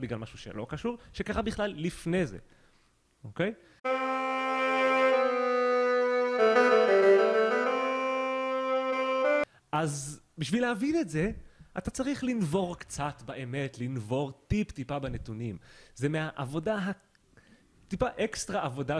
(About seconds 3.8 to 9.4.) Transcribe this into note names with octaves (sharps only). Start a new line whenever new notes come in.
C4
B3
A3
B3
A3
G3
G3
A3
A3
B3
C4
C4
D4